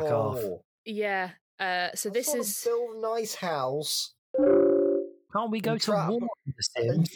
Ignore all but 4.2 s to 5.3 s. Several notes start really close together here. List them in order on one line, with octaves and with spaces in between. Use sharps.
C5 D4 C#5 G4 F4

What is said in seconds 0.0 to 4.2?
fuck off. yeah uh, so I this is build a nice house.